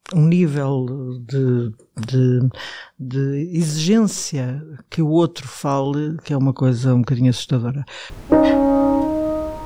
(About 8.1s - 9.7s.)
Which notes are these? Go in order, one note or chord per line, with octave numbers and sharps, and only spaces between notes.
C#4 D#4